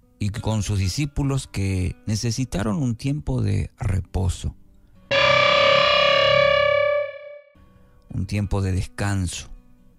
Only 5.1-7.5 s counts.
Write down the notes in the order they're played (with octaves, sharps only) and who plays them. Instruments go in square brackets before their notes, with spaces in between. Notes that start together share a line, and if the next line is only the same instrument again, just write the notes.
[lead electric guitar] C#5 D5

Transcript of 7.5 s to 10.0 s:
un tiempo de descanso,